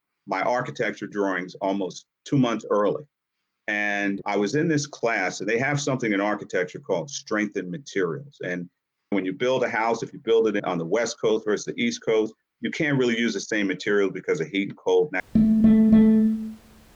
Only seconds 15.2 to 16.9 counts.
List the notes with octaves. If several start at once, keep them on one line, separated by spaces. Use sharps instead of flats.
A3
A3
A3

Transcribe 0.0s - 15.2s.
my architecture drawings almost two months early. And I was in this class, and they have something in architecture called strengthened materials. And when you build a house, if you build it on the West Coast versus the East Coast, you can't really use the same material because of heat and cold and